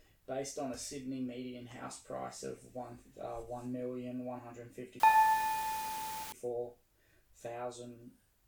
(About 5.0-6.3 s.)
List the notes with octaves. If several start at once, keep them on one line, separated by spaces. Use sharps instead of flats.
A5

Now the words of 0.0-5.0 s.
based on a Sydney median house price of one uh, one million one hundred fifty